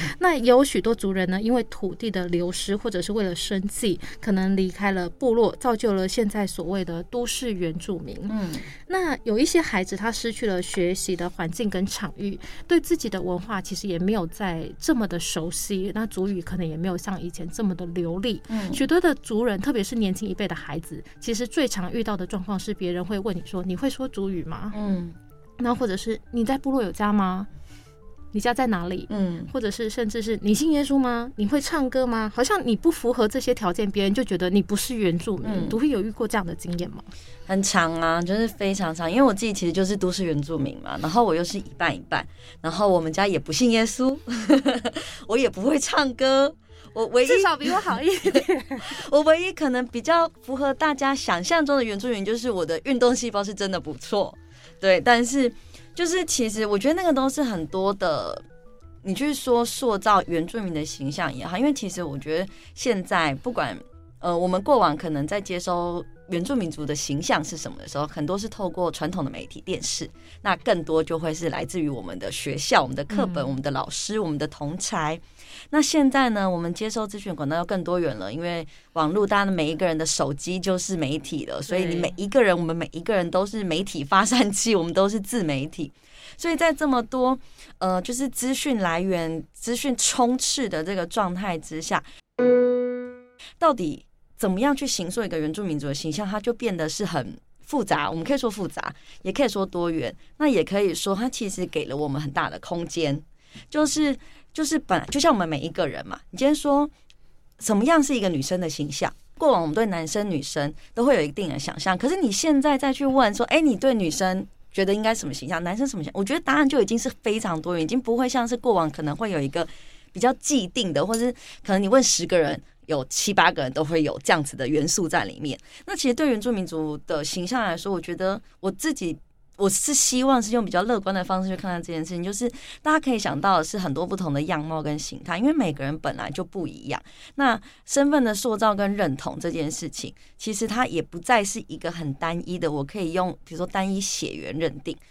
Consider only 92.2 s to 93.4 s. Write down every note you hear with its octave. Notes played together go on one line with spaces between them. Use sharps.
B3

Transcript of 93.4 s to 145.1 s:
到底怎么样去形塑一个原住民族的形象，它就变得是很复杂。我们可以说复杂，也可以说多元，那也可以说它其实给了我们很大的空间，就是。就是本来就像我们每一个人嘛，你今天说什么样是一个女生的形象？过往我们对男生女生都会有一定的想象，可是你现在再去问说，哎，你对女生觉得应该什么形象？男生什么形象？我觉得答案就已经是非常多元，已经不会像是过往可能会有一个比较既定的，或是可能你问十个人，有七八个人都会有这样子的元素在里面。那其实对原住民族的形象来说，我觉得我自己。我是希望是用比较乐观的方式去看待这件事情，就是大家可以想到的是很多不同的样貌跟形态，因为每个人本来就不一样。那身份的塑造跟认同这件事情，其实它也不再是一个很单一的，我可以用比如说单一血缘认定，